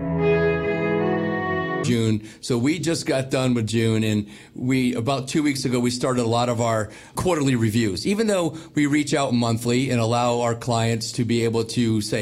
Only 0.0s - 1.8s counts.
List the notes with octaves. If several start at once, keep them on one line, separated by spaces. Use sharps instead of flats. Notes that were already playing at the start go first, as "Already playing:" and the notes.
Already playing: E2 C#3 E3
G#4
G#2 E3 G#4
F#4
F#2 C#3 E3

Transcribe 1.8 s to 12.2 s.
June. So we just got done with June and we, about two weeks ago, we started a lot of our quarterly reviews. Even though we reach out monthly and allow our clients to be able to say,